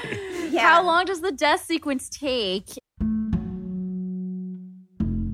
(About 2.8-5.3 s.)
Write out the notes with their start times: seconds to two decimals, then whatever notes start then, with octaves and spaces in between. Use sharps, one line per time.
3.01 A3
3.33 F#3
5.00 F1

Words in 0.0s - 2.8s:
Yeah. How long does the death sequence take?